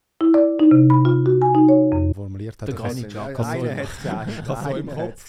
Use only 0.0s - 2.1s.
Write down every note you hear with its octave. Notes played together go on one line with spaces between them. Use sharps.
E4
D5
D#4
C3
B5
F4
F#4
G#5
D#4
C#5
F2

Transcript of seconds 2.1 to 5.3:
formuliert hat. Der Ich kann- kann so Einer hat es gesagt. ich habe so im Kopf.